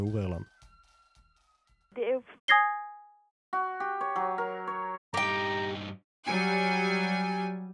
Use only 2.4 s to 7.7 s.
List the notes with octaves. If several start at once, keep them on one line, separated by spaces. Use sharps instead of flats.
G#5 D#6 G#6 A#6 C7 G7
F#4
G4
C#5
F#3
A#4
C#5
G2 D#4 G4 G5 A#5
F#3 G3 G#5